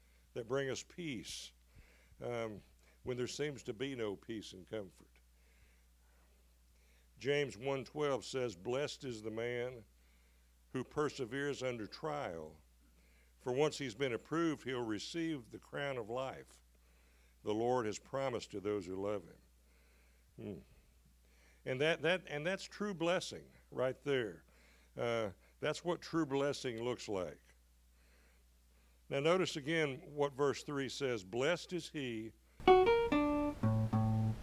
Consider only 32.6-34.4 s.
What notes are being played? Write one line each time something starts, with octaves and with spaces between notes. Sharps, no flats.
F#4
A#4
D4
A2
A2